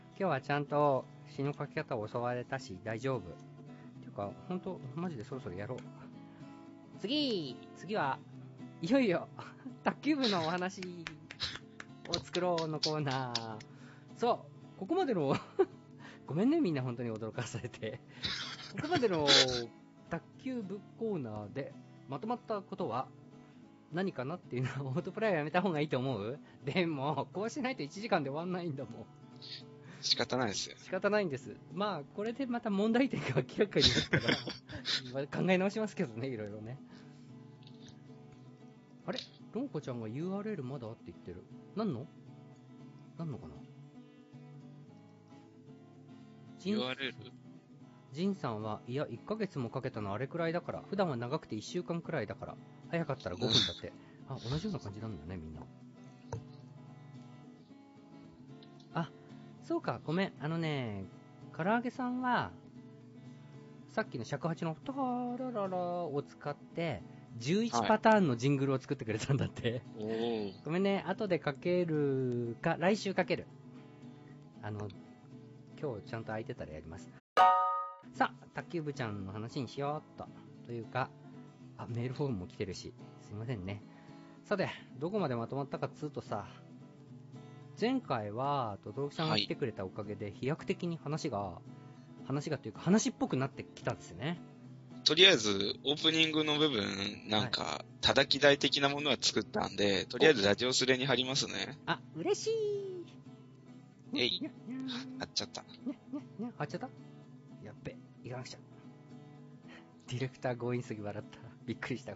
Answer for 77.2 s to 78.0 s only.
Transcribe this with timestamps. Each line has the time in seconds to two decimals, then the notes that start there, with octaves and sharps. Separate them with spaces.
77.37 C#5 F#5 A#5 D#6